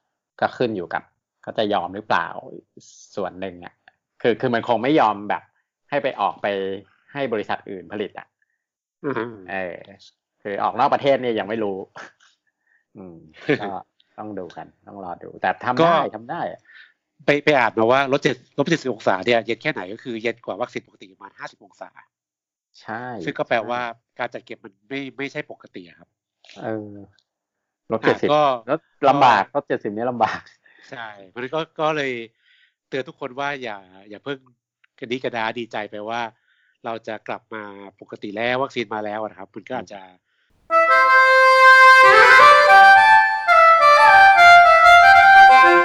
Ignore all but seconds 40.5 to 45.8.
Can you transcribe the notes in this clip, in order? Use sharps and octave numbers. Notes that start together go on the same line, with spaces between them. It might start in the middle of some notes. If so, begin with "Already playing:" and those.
E5
C5
C5
G4
A4
B4
C5
D5
D5
G5
G5
A5
F5
E5
D5
A5
G5
F5
E5
F5
G5
F5
G5
G5
C5
F4